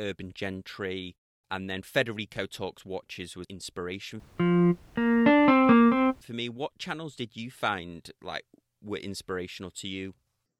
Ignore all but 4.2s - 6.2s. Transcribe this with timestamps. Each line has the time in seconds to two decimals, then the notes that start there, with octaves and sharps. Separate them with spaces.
4.40 F3
4.97 A#3
5.26 D4
5.48 C4
5.69 A#3
5.92 C4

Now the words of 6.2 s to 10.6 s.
for me. What channels did you find like were inspirational to you?